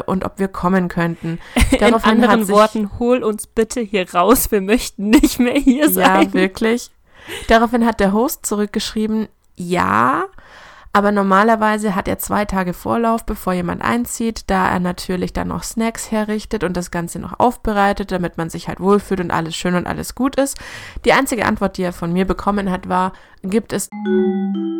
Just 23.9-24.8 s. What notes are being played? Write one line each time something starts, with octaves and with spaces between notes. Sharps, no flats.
G#3
F#4
G3
E4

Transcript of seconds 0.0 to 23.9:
und ob wir kommen könnten. In Daraufhin anderen hat sich- Worten, hol uns bitte hier raus, wir möchten nicht mehr hier sein. Ja, wirklich. Daraufhin hat der Host zurückgeschrieben, ja, aber normalerweise hat er zwei Tage Vorlauf, bevor jemand einzieht, da er natürlich dann noch Snacks herrichtet und das Ganze noch aufbereitet, damit man sich halt wohlfühlt und alles schön und alles gut ist. Die einzige Antwort, die er von mir bekommen hat, war, gibt es